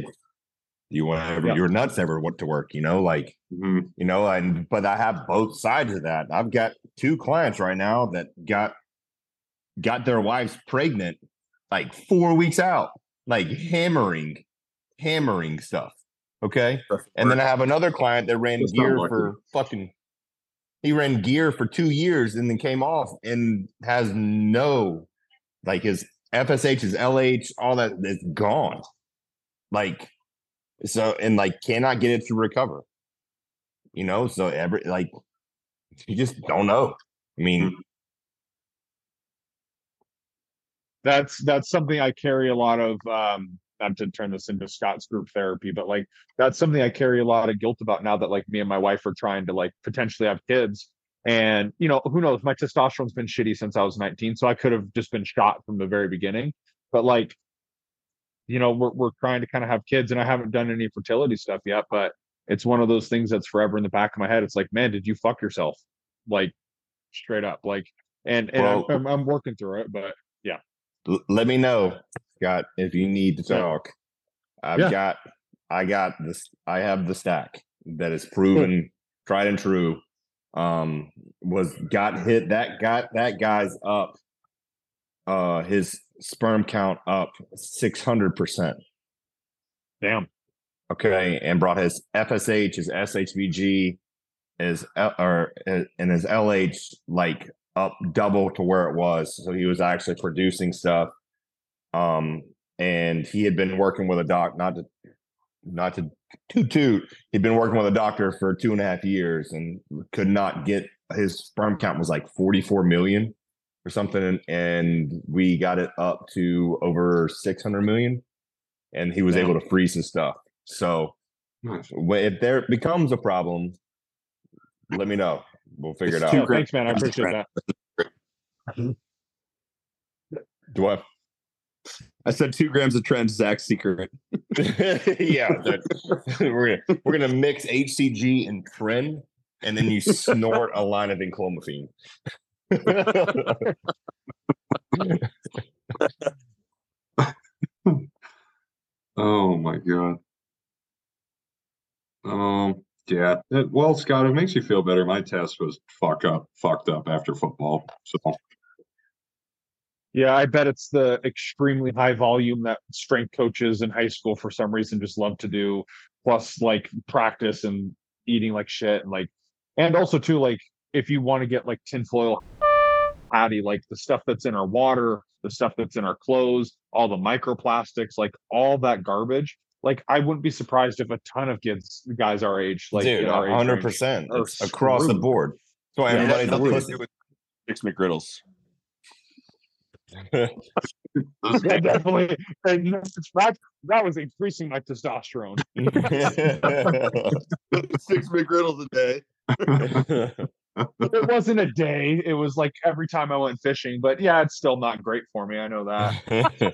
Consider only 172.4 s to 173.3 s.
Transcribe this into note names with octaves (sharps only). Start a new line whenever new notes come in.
D5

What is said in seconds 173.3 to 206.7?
hattie, like the stuff that's in our water, the stuff that's in our clothes, all the microplastics, like all that garbage. Like I wouldn't be surprised if a ton of kids, guys our age, like Dude, our hundred percent are It's across the board. So Yeah, everybody's a nothing to pussy. with Six McGriddles. yeah, definitely. And that, that was increasing my testosterone. Six McGriddles a day. it wasn't a day. It was like every time I went fishing. But yeah, it's still not great for me. I know that.